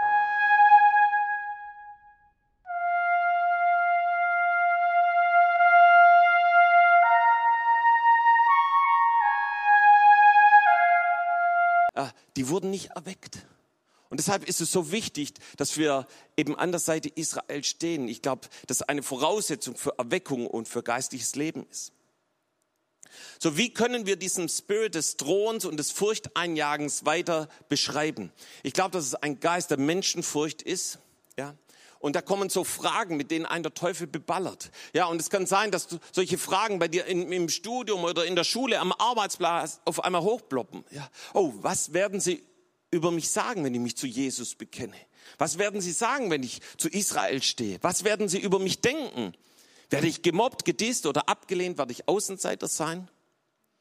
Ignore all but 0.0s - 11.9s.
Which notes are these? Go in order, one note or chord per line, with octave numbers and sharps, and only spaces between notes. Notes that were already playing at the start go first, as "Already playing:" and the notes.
Already playing: G#5
F5
F5
A#5
C#6
A#5
G#5
F5
F5